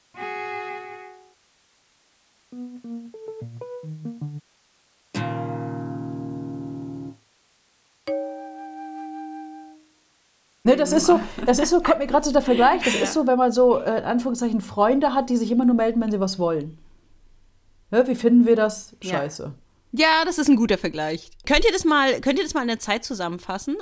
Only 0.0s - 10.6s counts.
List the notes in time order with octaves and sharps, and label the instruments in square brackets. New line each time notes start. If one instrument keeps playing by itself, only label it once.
[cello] F#4 G#4
[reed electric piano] B3
A#3
A4
A4
A#2
B4
D#3
A#3
D3
[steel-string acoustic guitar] D#2 A#2 C#3
[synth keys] D#4 [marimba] C#5 [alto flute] G5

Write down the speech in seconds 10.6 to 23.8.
Ne, das ist so, das ist so, kommt mir gerade so der Vergleich, das ja. ist so, wenn man so, äh, in Anführungszeichen, Freunde hat, die sich immer nur melden, wenn sie was wollen. Ja, wie finden wir das? Scheiße. Ja. Das ist ein guter Vergleich. Könnt ihr das mal, könnt ihr das mal in der Zeit zusammenfassen?